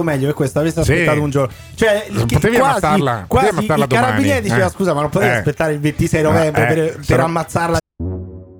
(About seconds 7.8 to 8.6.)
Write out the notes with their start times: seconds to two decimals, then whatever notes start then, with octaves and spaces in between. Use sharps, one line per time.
8.00 E2
8.05 F#2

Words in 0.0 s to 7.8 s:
meglio che questo avesse Sì. aspettato un giorno. Cioè, il- Potevi quasi, ammazzarla- quasi potevi ammazzarla il carabiniere domani, diceva eh. scusa, ma non potevi Eh. aspettare il 26 novembre Eh, per, per ammazzarla